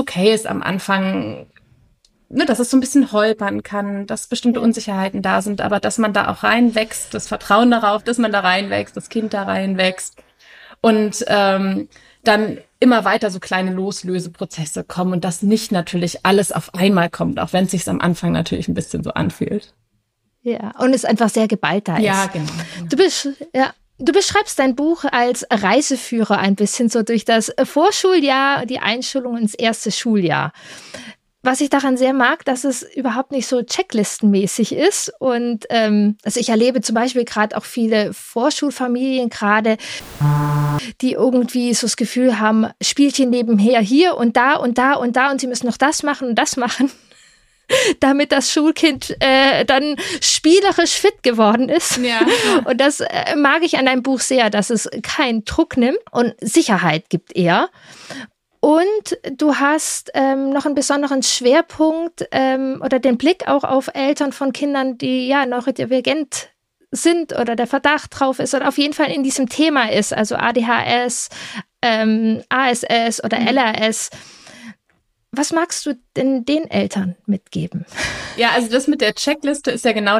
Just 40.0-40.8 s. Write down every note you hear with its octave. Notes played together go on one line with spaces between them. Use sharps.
D3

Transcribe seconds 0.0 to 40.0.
okay ist, am Anfang ne, dass es so ein bisschen holpern kann, dass bestimmte Unsicherheiten da sind, aber dass man da auch reinwächst, das Vertrauen darauf, dass man da reinwächst, das Kind da reinwächst und ähm, dann immer weiter so kleine Loslöseprozesse kommen und das nicht natürlich alles auf einmal kommt, auch wenn es sich am Anfang natürlich ein bisschen so anfühlt. Ja, und es einfach sehr geballt da ist. Ja, genau. Du bist, ja, Du beschreibst dein Buch als Reiseführer ein bisschen so durch das Vorschuljahr, die Einschulung ins erste Schuljahr was ich daran sehr mag, dass es überhaupt nicht so checklistenmäßig ist. Und ähm, also ich erlebe zum Beispiel gerade auch viele Vorschulfamilien gerade,